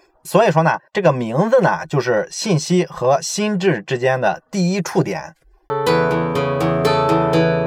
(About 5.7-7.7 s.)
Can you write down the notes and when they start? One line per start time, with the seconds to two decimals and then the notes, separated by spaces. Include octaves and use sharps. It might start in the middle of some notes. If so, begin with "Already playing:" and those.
Already playing: C#3 A4
5.86 E2 B4
6.11 E2
6.35 C#3
6.60 E2
6.85 C#3 A4
7.09 E2
7.33 E3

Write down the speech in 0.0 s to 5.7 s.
所以说呢，这个名字呢，就是信息和心智之间的第一触点。